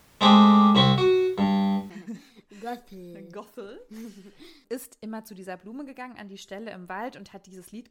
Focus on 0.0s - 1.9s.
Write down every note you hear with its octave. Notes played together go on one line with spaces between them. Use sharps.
G#3 A3 C4 G4 G#4 D6
C2 C4 B5 C#6
F#4
G2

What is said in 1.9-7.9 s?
Gothel. Gothel, ist immer zu dieser Blume gegangen, an die Stelle im Wald und hat dieses Lied